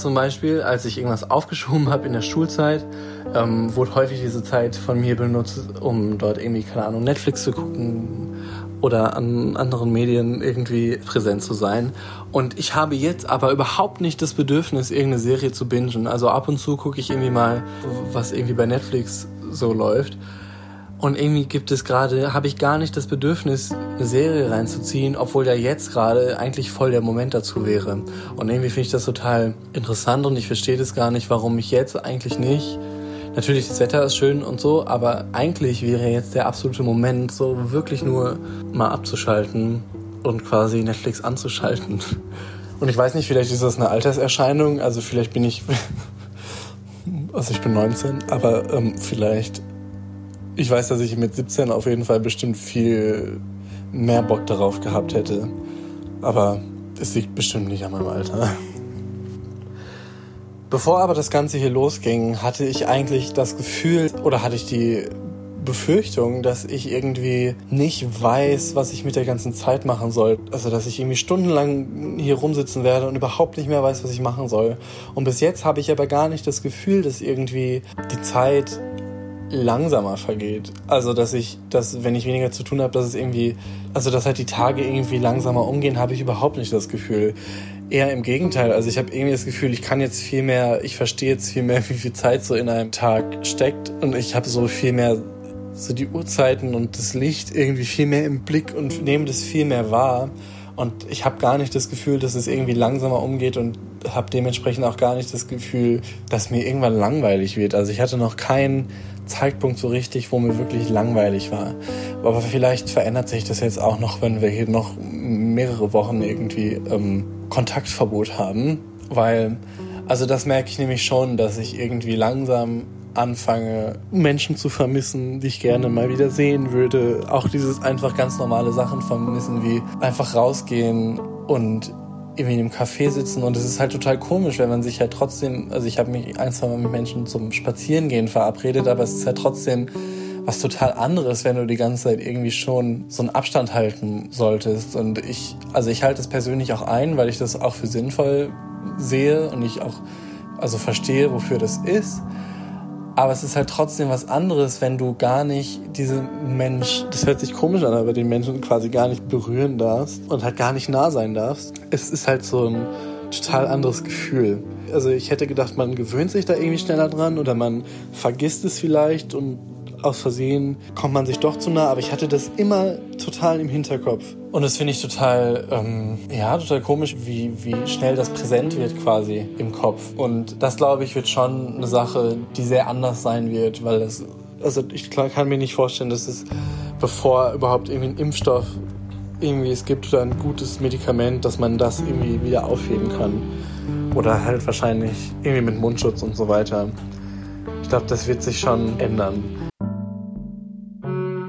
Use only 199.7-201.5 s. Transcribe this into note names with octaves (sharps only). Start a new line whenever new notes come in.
G#2 G3 A3
F#1
C#3 F#3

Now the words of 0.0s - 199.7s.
zum Beispiel, als ich irgendwas aufgeschoben habe in der Schulzeit, ähm, wurde häufig diese Zeit von mir benutzt, um dort irgendwie, keine Ahnung, Netflix zu gucken oder an anderen Medien irgendwie präsent zu sein. Und ich habe jetzt aber überhaupt nicht das Bedürfnis, irgendeine Serie zu bingen. Also ab und zu gucke ich irgendwie mal, was irgendwie bei Netflix so läuft. Und irgendwie gibt es gerade, habe ich gar nicht das Bedürfnis, eine Serie reinzuziehen, obwohl da jetzt gerade eigentlich voll der Moment dazu wäre. Und irgendwie finde ich das total interessant und ich verstehe das gar nicht, warum ich jetzt eigentlich nicht. Natürlich, das Wetter ist schön und so, aber eigentlich wäre jetzt der absolute Moment, so wirklich nur mal abzuschalten und quasi Netflix anzuschalten. Und ich weiß nicht, vielleicht ist das eine Alterserscheinung, also vielleicht bin ich, also ich bin 19, aber ähm, vielleicht ich weiß, dass ich mit 17 auf jeden Fall bestimmt viel mehr Bock darauf gehabt hätte. Aber es liegt bestimmt nicht an meinem Alter. Bevor aber das Ganze hier losging, hatte ich eigentlich das Gefühl oder hatte ich die Befürchtung, dass ich irgendwie nicht weiß, was ich mit der ganzen Zeit machen soll. Also, dass ich irgendwie stundenlang hier rumsitzen werde und überhaupt nicht mehr weiß, was ich machen soll. Und bis jetzt habe ich aber gar nicht das Gefühl, dass irgendwie die Zeit langsamer vergeht. Also, dass ich, dass, wenn ich weniger zu tun habe, dass es irgendwie, also, dass halt die Tage irgendwie langsamer umgehen, habe ich überhaupt nicht das Gefühl. Eher im Gegenteil. Also, ich habe irgendwie das Gefühl, ich kann jetzt viel mehr, ich verstehe jetzt viel mehr, wie viel Zeit so in einem Tag steckt und ich habe so viel mehr so die Uhrzeiten und das Licht irgendwie viel mehr im Blick und nehme das viel mehr wahr. Und ich habe gar nicht das Gefühl, dass es irgendwie langsamer umgeht und habe dementsprechend auch gar nicht das Gefühl, dass mir irgendwann langweilig wird. Also ich hatte noch keinen Zeitpunkt so richtig, wo mir wirklich langweilig war. Aber vielleicht verändert sich das jetzt auch noch, wenn wir hier noch mehrere Wochen irgendwie ähm, Kontaktverbot haben. Weil, also das merke ich nämlich schon, dass ich irgendwie langsam anfange, Menschen zu vermissen, die ich gerne mal wieder sehen würde. Auch dieses einfach ganz normale Sachen vermissen, wie einfach rausgehen und irgendwie in einem Café sitzen und es ist halt total komisch, wenn man sich halt trotzdem, also ich habe mich ein, zwei Mal mit Menschen zum Spazierengehen verabredet, aber es ist halt trotzdem was total anderes, wenn du die ganze Zeit irgendwie schon so einen Abstand halten solltest. Und ich, also ich halte es persönlich auch ein, weil ich das auch für sinnvoll sehe und ich auch also verstehe, wofür das ist. Aber es ist halt trotzdem was anderes, wenn du gar nicht diesen Mensch, das hört sich komisch an, aber den Menschen quasi gar nicht berühren darfst und halt gar nicht nah sein darfst. Es ist halt so ein total anderes Gefühl. Also ich hätte gedacht, man gewöhnt sich da irgendwie schneller dran oder man vergisst es vielleicht und aus Versehen kommt man sich doch zu nah, aber ich hatte das immer total im Hinterkopf. Und das finde ich total, ähm, ja, total komisch, wie, wie schnell das präsent wird quasi im Kopf. Und das, glaube ich, wird schon eine Sache, die sehr anders sein wird, weil es also ich kann mir nicht vorstellen, dass es, bevor überhaupt irgendwie ein Impfstoff irgendwie es gibt oder ein gutes Medikament, dass man das irgendwie wieder aufheben kann. Oder halt wahrscheinlich irgendwie mit Mundschutz und so weiter. Ich glaube, das wird sich schon ändern.